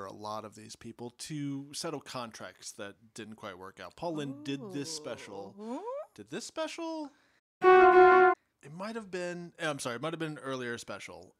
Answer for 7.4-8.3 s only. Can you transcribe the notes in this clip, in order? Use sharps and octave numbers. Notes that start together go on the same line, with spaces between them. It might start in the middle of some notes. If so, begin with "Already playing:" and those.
F#4 G4
F4
F4 F#4